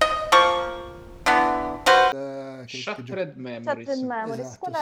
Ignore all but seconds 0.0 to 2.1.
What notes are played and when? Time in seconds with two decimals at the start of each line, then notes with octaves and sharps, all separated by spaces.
0.01 D#5
0.32 F3 A#3 C#6
1.26 D3 E3 B3
1.86 G3 F#4 B4 C5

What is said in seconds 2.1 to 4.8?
Eh, che, Shattered che... Memories. Shattered Memories, esatto, quello sì.